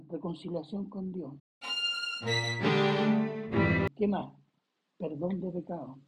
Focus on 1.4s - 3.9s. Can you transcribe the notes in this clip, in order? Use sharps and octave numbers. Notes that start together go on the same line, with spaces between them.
F6
A#2 A#3 B6
D3 G3 G#3 A#3 D4 G4
A3
A#1 F2 G#2 E3 G3